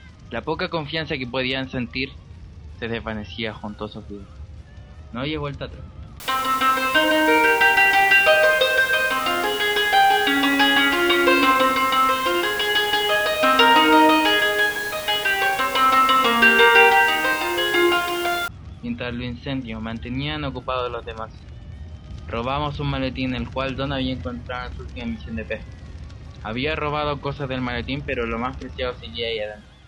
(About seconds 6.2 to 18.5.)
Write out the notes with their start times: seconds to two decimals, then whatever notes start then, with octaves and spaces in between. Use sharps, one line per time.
6.28 C4
6.44 C4
6.61 C4
6.77 C5
6.95 D#4
7.11 D#4
7.27 A#4
7.44 G4
7.61 G4
7.77 G4
7.93 G4
8.11 G4
8.26 D#5
8.43 C5
8.61 C5
8.77 C5
8.93 D#5
9.10 C4
9.26 F4
9.43 G#4
9.60 G#4
9.76 G#4
9.93 G5
10.10 G#4
10.27 C#4
10.43 C#4
10.59 G#4
10.76 C#4
10.92 F4
11.10 C#4
11.27 C5
11.43 C4
11.60 C4
11.76 C4
11.92 C4
12.09 C5
12.26 F4
12.43 G#4
12.59 G#4
12.75 G#4
12.93 G#4
13.09 D#5
13.26 D#5
13.43 C4
13.59 A#4
13.76 D#4
13.92 D#5
14.09 D#5
14.25 G#4
14.42 G#4
14.59 G#5
14.76 G#5
14.92 D#5
15.08 G#4
15.25 G4
15.42 C#5
15.59 C4
15.75 C4
15.92 C4
16.09 C4
16.24 A#3
16.42 G4
16.59 A#3
16.75 G4
16.91 G4
17.08 D#4
17.24 C5
17.41 F4
17.58 G#4
17.74 F4
17.92 F4
18.08 F4
18.25 F5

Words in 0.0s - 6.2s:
La poca confianza que podían sentir se desvanecía junto a sus vidas. No había vuelta atrás.